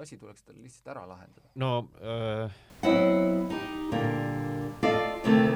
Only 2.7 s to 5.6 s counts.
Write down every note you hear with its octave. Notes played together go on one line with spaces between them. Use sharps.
F#3 B3 C4 E4 D#5 F#5
D#4 G4
A#2 D3 G3 A#3
F4 A4 D5 D#5 F5
D2 C3 D#3 G3 A3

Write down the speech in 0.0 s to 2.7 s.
asi tuleks tal lihtsalt ära lahendada. no äh,